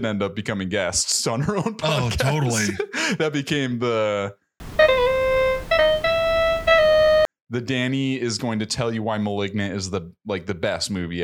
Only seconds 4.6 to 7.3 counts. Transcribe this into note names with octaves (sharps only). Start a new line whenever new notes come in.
D#5
C5
B4
C5
E5
D#5
E5
E5
D#5